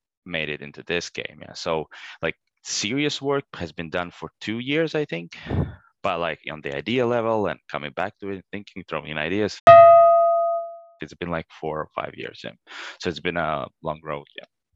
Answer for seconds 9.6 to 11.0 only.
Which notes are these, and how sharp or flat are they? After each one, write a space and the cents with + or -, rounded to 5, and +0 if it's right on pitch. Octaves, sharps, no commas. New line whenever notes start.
E5 +45 D#6 +5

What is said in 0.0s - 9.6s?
made it into this game. Yeah. So, like, serious work has been done for two years, I think. But like on the idea level and coming back to it, thinking, throwing in ideas,